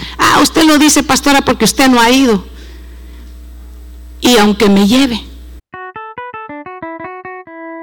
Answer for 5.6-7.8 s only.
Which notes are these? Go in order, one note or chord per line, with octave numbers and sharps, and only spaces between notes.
F#4
A4
B4
A4
D4
F#4
E4
E4
F#4
F#4
E4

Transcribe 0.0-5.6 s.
Ah, usted lo dice, pastora, porque usted no ha ido. Y aunque me lleve,